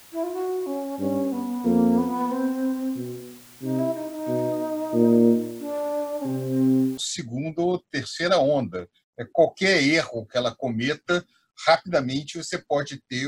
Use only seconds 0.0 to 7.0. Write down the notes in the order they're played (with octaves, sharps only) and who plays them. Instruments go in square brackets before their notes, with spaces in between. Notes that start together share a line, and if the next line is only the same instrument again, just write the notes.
[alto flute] E4
F4
F#4
C#4
[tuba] G2 [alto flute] C#4
[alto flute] B3
[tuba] F2 [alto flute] A#3
[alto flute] B3
C4
[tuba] B2
[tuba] C3 [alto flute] D#4
[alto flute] E4
D#4
D#4
[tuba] B2
A#2
[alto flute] D4
C#4
[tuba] C3 [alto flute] C4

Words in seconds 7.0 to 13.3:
segunda ou terceira onda. É, qualquer erro que ela cometa, rapidamente você pode ter